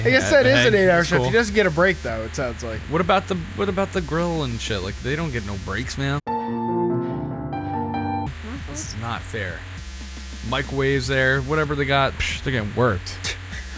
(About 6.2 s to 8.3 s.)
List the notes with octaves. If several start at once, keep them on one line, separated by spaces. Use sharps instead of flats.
A#3 A5
A#2
F3
C3
D2
D2
G2 G5
A#3 A5
G2 G5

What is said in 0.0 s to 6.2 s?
I guess that is hey, an eight-hour shift. cool. He doesn't get a break though. It sounds like. What about the what about the grill and shit? Like they don't get no breaks, man.